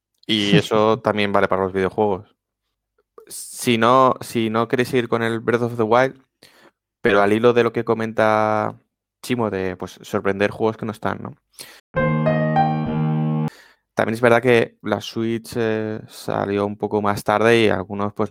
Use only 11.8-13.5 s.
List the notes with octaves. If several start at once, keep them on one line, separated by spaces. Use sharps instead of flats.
D#3 A#3 C5
D#5
G5
D#3 A#3